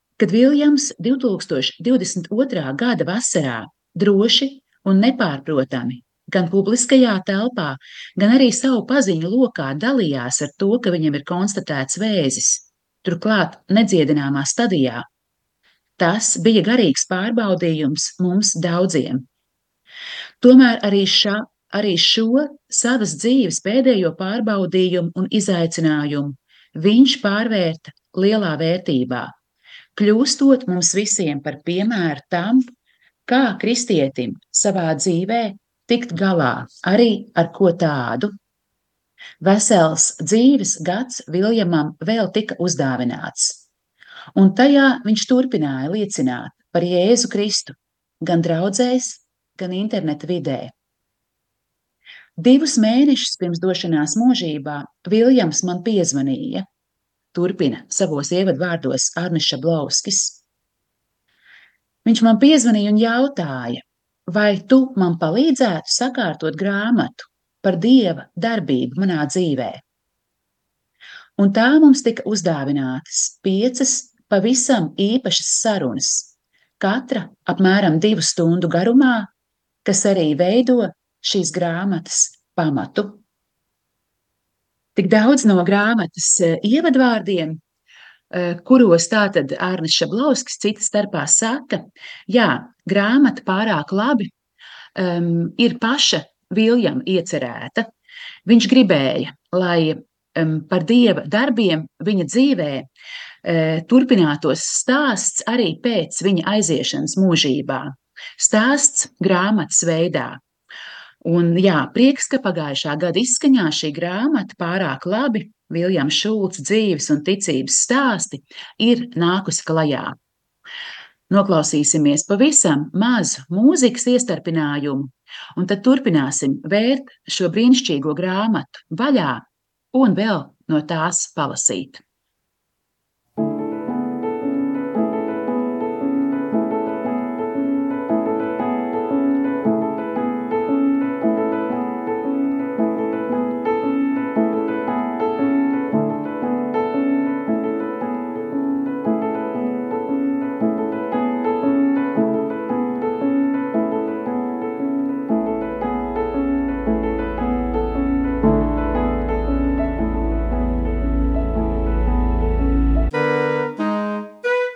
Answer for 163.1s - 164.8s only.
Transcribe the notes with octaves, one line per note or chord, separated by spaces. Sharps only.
D3 B3 A#4 B4
G#3 D#4
B4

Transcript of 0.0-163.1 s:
kad Viljams 2022. gada vasarā droši un nepārprotami gan publiskajā telpā, gan arī savu paziņu lokā dalījās ar to, ka viņam ir konstatēts vēzis, turklāt nedziedināmā stadijā. Tas bija garīgs pārbaudījums mums daudziem. Tomēr arī šā arī šo savas dzīves pēdējo pārbaudījumu un izaicinājumu viņš pārvērta lielā vērtībā, kļūstot mums visiem par piemēru tam, kā kristietim savā dzīvē tikt galā arī ar ko tādu. Vesels dzīves gads Viljamam vēl tika uzdāvināts, un tajā viņš turpināja liecināt par Jēzu Kristu gan draudzēs, gan interneta vidē. Divus mēnešus pirms došanās mūžībā Viljams man piezvanīja. Turpina savos ievadvārdos Arnis Šablauskis. Viņš man piezvanīja un jautāja, vai tu man palīdzētu sakārtot grāmatu par dieva darbību manā dzīvē. Un tā mums tika uzdāvinātas piecas pavisam īpašas sarunas, katra apmēram divu stundu garumā, kas arī veido šīs grāmatas pamatu. Tik daudz no grāmatas eh, ievadvārdiem, kuros tātad Arnis Šablauskis cita starpā saka, jā, grāmata pārāk labi um, ir paša Viljama iecerēta. Viņš gribēja, lai um, par dieva darbiem viņa dzīvē uh, turpinātos stāsts arī pēc viņa aiziešanas mūžībā. Stāsts grāmatas veidā. Un jā, prieks, ka pagājušā gada izskaņā šī grāmata pārāk labi, Viljams Šulcs dzīves un ticības stāsti, ir nākusi klajā. Noklausīsimies pavisam mazu mūzikas iestarpinājumu, un tad turpināsim vērt šo brīnišķīgo grāmatu vaļā un vēl no tās palasīt.